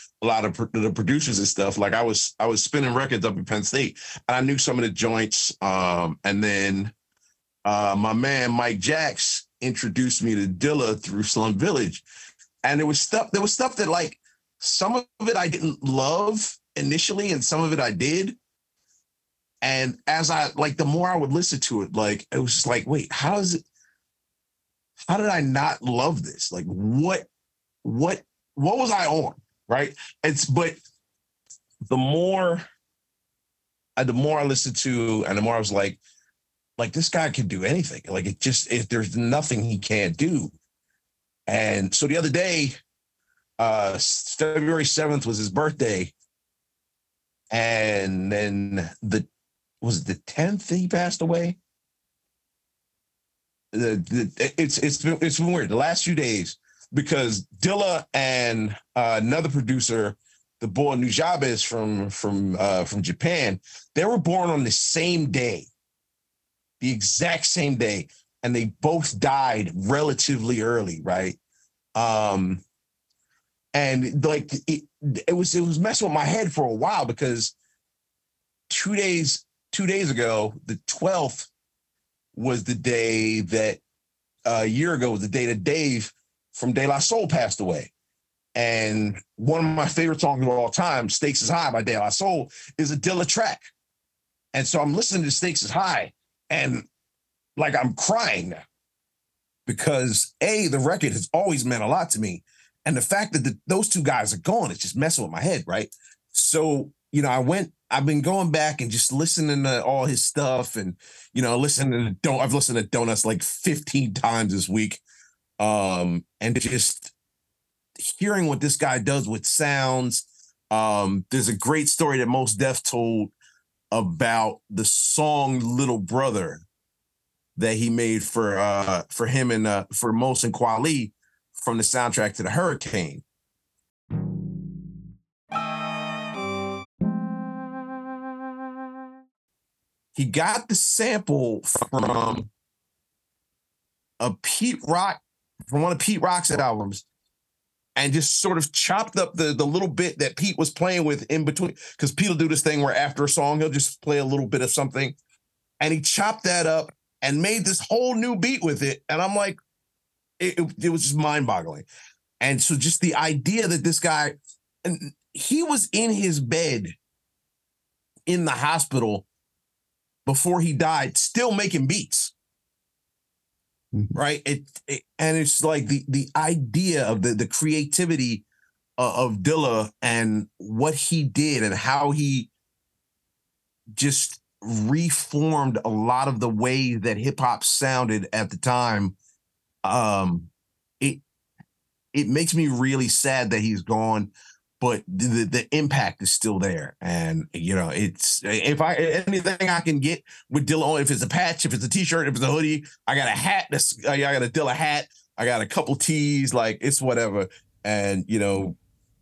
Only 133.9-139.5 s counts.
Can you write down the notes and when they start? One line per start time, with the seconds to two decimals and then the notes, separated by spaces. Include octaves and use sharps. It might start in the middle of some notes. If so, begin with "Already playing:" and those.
134.11 A1 A2 D#3 F#3
135.52 D#3 A3 D#5 G5 G#5 E6
136.35 G2 G3 C4 D6
137.01 F3 G#3 A3 C4